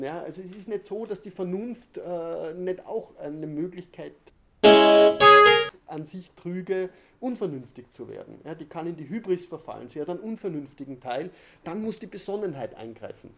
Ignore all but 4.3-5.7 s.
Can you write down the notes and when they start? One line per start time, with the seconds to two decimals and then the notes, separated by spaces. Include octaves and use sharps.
4.64 G#3 C#4 E4
5.21 G#4 C#5
5.46 A#4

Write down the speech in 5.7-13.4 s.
an sich trüge, unvernünftig zu werden. Ja. Die kann in die Hybris verfallen. Sie hat einen unvernünftigen Teil. Dann muss die Besonnenheit eingreifen.